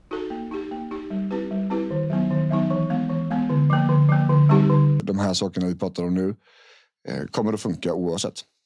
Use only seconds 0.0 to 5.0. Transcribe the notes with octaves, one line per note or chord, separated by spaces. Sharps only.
D#4 F#4 A4
A#3
D#4 G4
A#3
D#4 G4
G3
C4 E4 G4 B4
G3
C4 E4 G4 B4
D#3
F#3 B3 D#4
D#3
F#3 B3 D#4
E3
G#3 B3
E3
G#3 B3
D3
F3 A#3
D3
F3 A#3
D3
G3 C4 D#4 G4
D3